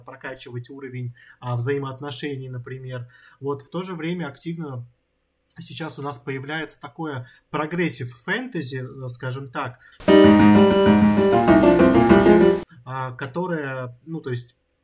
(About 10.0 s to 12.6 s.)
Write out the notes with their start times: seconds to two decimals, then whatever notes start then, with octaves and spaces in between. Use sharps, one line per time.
10.08 G3 D#4
10.24 G#2
10.39 G#2
10.55 G3
10.70 G3
10.86 G#2
11.01 G#2
11.17 G3
11.32 A#2 F4
11.48 C2 D#4
11.63 F3 D4
11.79 C2 C4
11.94 A#2 A#3
12.10 C2 G3
12.26 F3 G#3
12.41 G3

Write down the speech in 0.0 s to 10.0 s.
прокачивать уровень взаимоотношений, например. Вот в то же время активно сейчас у нас появляется такое progressive фэнтези, э, скажем так,